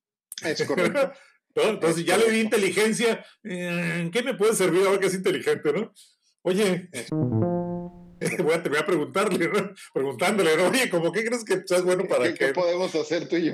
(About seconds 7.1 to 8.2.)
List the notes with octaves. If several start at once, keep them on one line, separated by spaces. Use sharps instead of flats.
D#3
B2
A2
F3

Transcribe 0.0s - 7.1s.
Es correcto. Entonces, ya le di inteligencia, ¿en qué me puede servir ahora que es inteligente, no? Oye,